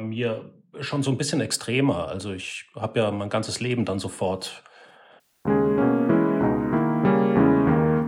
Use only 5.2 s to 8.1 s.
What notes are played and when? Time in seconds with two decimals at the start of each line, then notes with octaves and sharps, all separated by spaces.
5.45 D#2 C#3 G#3 C#4 G#4
5.78 B2 A#3 C#4
6.09 E3 G#3 C#4 E4
6.40 C#2 B2 G#3 D#4
6.73 D#3 A#3 E4
7.03 C#3 G3 A#3 C#4
7.35 E2 C#3 G#3 C#4 E4
7.67 D#2 D#3 A#3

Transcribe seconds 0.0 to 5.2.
mir schon so ein bisschen extremer. Also ich habe ja mein ganzes Leben dann sofort